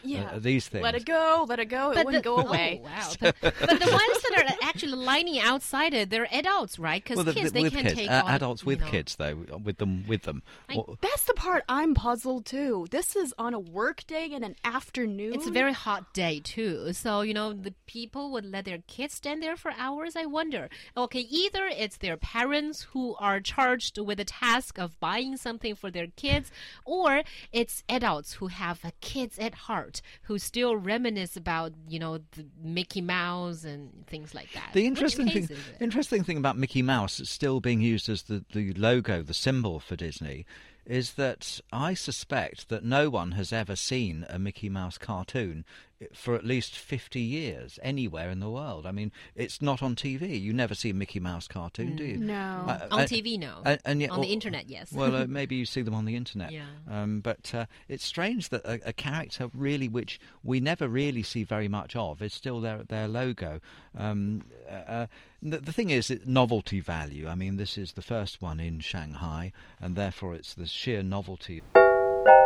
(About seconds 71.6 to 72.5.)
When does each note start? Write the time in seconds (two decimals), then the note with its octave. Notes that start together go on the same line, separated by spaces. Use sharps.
71.75 G4 B4 E5 G#5
72.26 C5 D#5 G5 A#5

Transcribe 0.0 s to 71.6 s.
yeah. Uh, these things. Let it go, let it go. It But wouldn't the, go away. Oh, wow. But, but the ones that are actually lining outside it, they're adults, right? Because well, the- kids the- they with can kids, take uh, on, adults you with know. kids though, with them with them. I- Or- That's the part I'm puzzled too. This is on a work day in an afternoon. It's a very hot day too, so you know the people would let their kids stand there for hours. I wonder. Okay, either it's their parents who are charged with the task of buying something for their kids, or it's adults who have kids at heart who still reminisce about you know the Mickey Mouse and things like that. The interesting thing, interesting thing about Mickey Mouse is still being used as the, the logo, the symbol for Disney, is that I suspect that no one has ever seen a Mickey Mouse cartoon for at least 50 years anywhere in the world. I mean, it's not on TV. You never see a Mickey Mouse cartoon, do you? No. Uh, On uh, TV, no. and- and yet- On the or- internet, yes. Well, uh, maybe you see them on the internet. Yeah. Um, but uh, it's strange that a, a character really, which we never really see very much of, is still their their logo. Um, uh, the, the thing is, novelty value. I mean, this is the first one in Shanghai, and therefore it's the sheer novelty